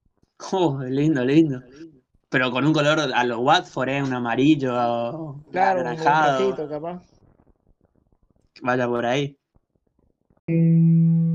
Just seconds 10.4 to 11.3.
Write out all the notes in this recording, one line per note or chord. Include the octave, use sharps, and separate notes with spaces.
E3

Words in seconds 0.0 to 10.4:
Oh, lindo, lindo. Pero con un color a los Watford, ¿eh? Un amarillo, Claro, un anaranjado. rojito, capaz. Vaya por ahí.